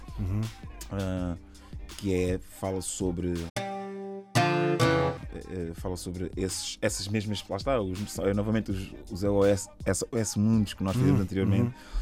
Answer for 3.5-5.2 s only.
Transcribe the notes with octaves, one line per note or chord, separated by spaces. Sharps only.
G3
D3 F3 F4
F2 C#3 E3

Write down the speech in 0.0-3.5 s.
Uhum. ah, que é, fala sobre,